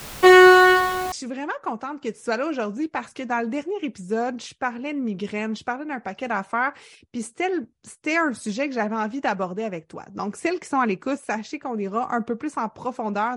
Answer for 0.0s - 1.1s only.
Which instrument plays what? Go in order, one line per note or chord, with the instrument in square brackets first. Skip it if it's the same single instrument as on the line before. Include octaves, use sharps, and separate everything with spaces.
[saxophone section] F#4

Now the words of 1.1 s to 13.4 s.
suis vraiment contente que tu sois là aujourd'hui parce que dans le dernier épisode, je parlais de migraine, je parlais d'un paquet d'affaires, puis c'était un sujet que j'avais envie d'aborder avec toi. Donc, celles qui sont à l'écoute, sachez qu'on ira un peu plus en profondeur